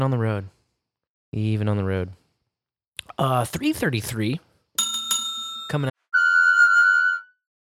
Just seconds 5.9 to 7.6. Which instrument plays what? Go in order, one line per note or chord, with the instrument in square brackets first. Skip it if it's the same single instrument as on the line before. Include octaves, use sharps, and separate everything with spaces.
[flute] F6 [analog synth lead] F#6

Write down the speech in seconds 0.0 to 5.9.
on the road. Even on the road. Uh 333 coming